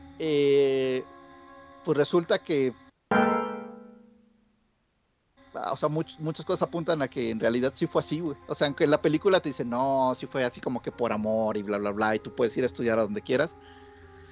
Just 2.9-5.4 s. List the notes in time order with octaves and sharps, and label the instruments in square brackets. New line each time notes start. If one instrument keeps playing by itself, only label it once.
[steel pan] G#3 A#3 A4 B4 F5 G5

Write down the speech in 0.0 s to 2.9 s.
eh, pues resulta que,